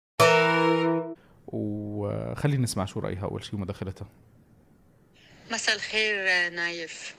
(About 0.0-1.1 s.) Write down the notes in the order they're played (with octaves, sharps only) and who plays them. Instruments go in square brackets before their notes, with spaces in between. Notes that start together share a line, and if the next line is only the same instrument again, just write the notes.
[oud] E3 [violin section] A#4